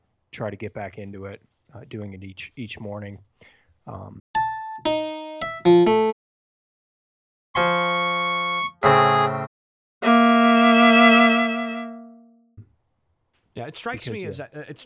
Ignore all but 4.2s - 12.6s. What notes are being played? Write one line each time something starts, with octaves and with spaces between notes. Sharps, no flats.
A5
D#4
E5
F3
A3
F3 G#5 C6 C#6
A2 C#3 C4 G#4
A#3 E5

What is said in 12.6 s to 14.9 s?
Yeah, it strikes me as uh, it's.